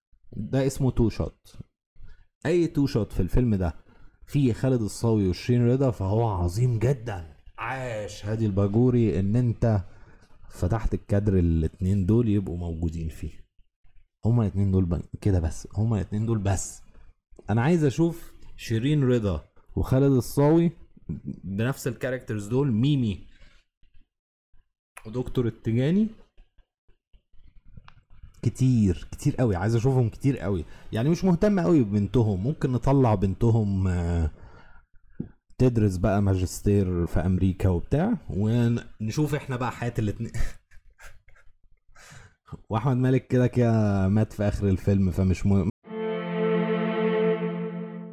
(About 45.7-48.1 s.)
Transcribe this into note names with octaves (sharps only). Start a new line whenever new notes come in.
F3 A3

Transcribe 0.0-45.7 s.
ده اسمه two shot أي two shot في الفيلم ده فيه خالد الصاوي وشيرين رضا فهو عظيم جدا. عاش هادي الباجوري إن أنت فتحت الكادر الاتنين دول يبقوا موجودين فيه. هما الاتنين دول كده بس هما الاتنين دول بس. أنا عايز أشوف شيرين رضا وخالد الصاوي بنفس الكاركترز دول ميمي. ودكتور التجاني كتير كتير قوي عايز أشوفهم كتير قوي. يعني مش مهتم قوي ببنتهم ممكن نطلع بنتهم آه، تدرس بقى ماجستير في أمريكا وبتاع ونشوف إحنا بقى حياة الاتنين. وأحمد مالك كده كده مات في آخر الفيلم فمش مهم.